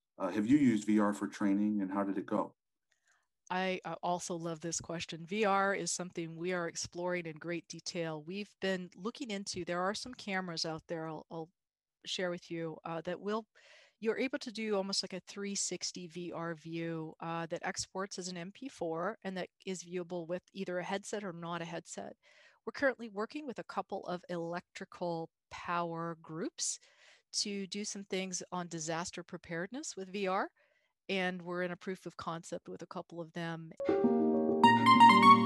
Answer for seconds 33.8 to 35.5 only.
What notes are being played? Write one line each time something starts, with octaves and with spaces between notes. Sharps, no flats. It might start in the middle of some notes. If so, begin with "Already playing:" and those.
Already playing: C#5
G4
A#3
D#4
C#5
G4
A#2 A#5
C#4
C6
A#2
A#5
G3 C6
A#2 C#6